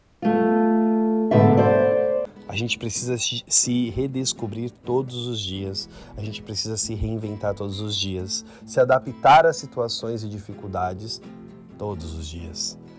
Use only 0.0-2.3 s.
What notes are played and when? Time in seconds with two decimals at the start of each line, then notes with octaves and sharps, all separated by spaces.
0.22 A3 F4
1.31 G#2 B2 D3 A4 E5
1.57 C5 D5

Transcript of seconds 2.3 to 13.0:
A gente precisa se redescobrir todos os dias, a gente precisa se reinventar todos os dias, se adaptar às situações e dificuldades todos os dias.